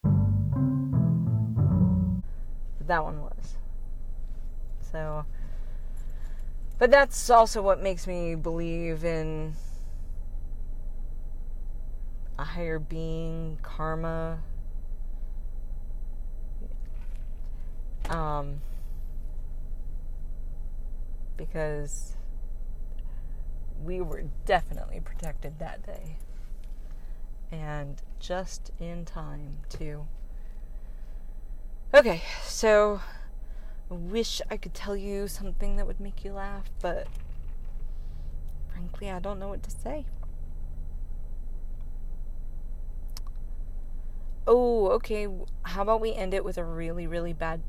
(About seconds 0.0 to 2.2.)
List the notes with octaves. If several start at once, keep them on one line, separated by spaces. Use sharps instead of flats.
G1 D3 G3 A3
C#3 C4
B2 E3 G#3
A2
F1 F#2 A2 D3
A1 F2 F#3 G3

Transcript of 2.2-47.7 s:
but that one was. So, but that's also what makes me believe in a higher being, karma. Um, because we were definitely protected that day. And just in time, too. Okay, so I wish I could tell you something that would make you laugh, but frankly, I don't know what to say. Oh, okay. How about we end it with a really, really bad